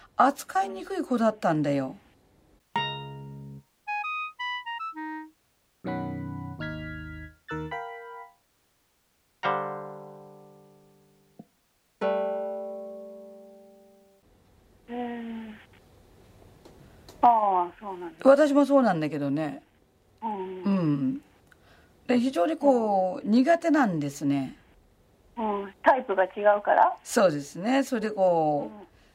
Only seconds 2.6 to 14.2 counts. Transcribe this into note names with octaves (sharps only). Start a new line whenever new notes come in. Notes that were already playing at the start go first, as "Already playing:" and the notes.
C#2 G#3 A#5
G#5
D#6
B5
A#5
E6
D#4
F#2 B2 D#3 C#4 F#5 B5
G#1 D#2 D#4 F6 G#6 B6
D#2 D#3 A#4 E6 F#6 A6
A#4 F5 G5 B5
D3 G3 C5 F5 F#5 A#5
G3 A3 B4